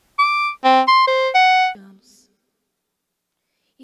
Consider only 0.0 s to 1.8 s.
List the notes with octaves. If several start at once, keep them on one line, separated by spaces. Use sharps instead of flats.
D6
C4
C6
C5
F#5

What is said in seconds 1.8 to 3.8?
anos. E